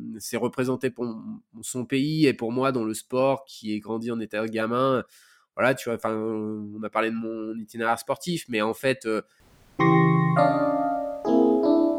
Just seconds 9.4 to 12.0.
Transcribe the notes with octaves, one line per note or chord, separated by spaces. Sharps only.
C#3 E3 G4 C6 C#6 A#6
C#4 D4 D5 D#5 F5
A#3 C4 E4 G#4
D4 E4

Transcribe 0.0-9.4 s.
représenter pour son pays et pour moi dans le sport qui est grandi en état gamin. Voilà, tu vois, enfin, on a parlé de mon itinéraire sportif, mais en fait, euh,